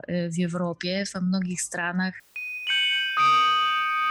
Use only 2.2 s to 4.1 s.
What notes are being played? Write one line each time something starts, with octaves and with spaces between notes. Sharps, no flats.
D#7
G6 C#7 D#7 F#7
D#6 G6 C#7 D7